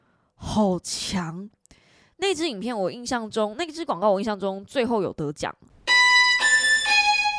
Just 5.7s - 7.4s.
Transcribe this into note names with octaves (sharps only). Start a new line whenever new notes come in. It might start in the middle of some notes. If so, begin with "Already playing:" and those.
B5
A6
G#5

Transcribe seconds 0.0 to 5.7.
“好强”。那支影片我印象中，那支广告我印象中最后有得奖，